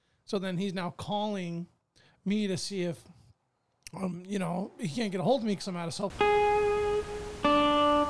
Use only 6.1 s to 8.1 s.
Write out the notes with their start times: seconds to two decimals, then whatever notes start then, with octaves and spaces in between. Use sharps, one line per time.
6.21 G#4
7.45 D4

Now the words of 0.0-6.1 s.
So then he's now calling me to see if um, you know, he can't get a hold of me because I'm out of cell